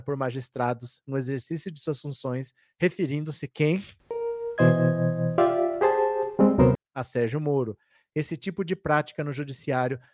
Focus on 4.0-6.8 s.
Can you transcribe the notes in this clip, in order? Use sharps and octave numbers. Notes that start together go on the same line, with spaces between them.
A#4
B2 E3 C5 D#5 G#6
F4 G4 D5 E5 F5
G4 G#4 C5 A5
G3 G#3 C4
D2 C3 F#3 B3 A#4 C5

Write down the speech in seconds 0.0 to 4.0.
por magistrados no exercício de suas funções, referindo-se quem?